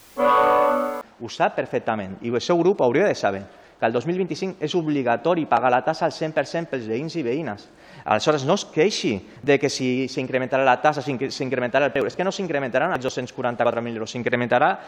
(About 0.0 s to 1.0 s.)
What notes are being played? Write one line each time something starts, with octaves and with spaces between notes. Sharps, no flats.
B3 D4 A4 C#5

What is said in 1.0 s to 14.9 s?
ho sap perfectament i el seu grup hauria de saber que el 2025 és obligatori pagar la tassa al 100% pels veïns i veïnes. Aleshores, no es queixi de que si s'incrementarà la tassa, s'incrementarà el preu. És que no s'incrementaran els 244.000 euros, s'incrementarà